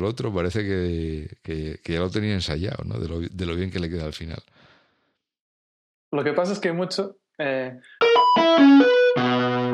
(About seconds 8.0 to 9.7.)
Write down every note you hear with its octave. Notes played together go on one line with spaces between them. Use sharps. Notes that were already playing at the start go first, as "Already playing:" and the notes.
A#4
B5
E4
C#4
B4
B2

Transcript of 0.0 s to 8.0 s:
otro. Parece que, ya lo tenía ensayado, ¿no? De lo, de lo, bien que le queda al final. Lo que pasa es que mucho, eh,